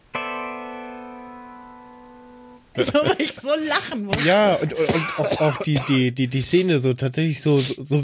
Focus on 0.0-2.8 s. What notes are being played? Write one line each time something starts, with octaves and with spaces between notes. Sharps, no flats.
B3 A4 C5 D5 E5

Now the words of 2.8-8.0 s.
so, weil ich so lachen muss. Ja, und, und, und auch, auch die, die, die, die Szene so tatsächlich so, so,